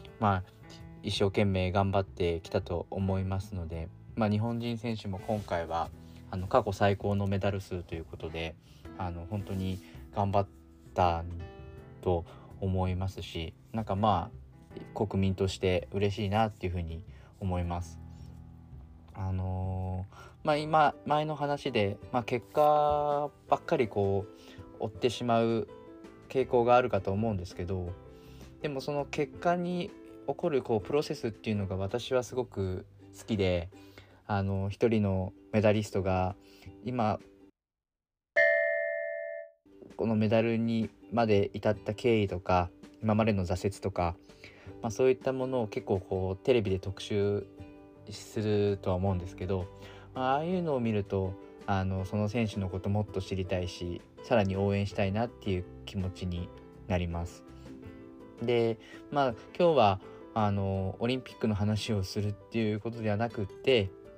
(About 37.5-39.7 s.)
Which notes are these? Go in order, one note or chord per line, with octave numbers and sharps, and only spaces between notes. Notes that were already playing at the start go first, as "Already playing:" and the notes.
D5 E5 A6 A#6 C7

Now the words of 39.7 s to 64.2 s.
このメダルにまで至った経緯とか今までの挫折とか、まあ、そういったものを結構こうテレビで特集するとは思うんですけどああいうのを見るとあのその選手のこともっと知りたいしさらに応援したいなっていう気持ちになります。でまあ今日はあのオリンピックの話をするっていうことではなくって、